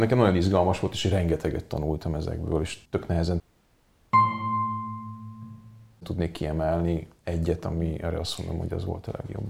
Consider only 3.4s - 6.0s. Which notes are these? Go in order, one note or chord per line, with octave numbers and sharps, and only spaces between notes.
A2 C6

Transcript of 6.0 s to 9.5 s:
tudnék kiemelni egyet, ami erre azt mondom, hogy az volt a legjobb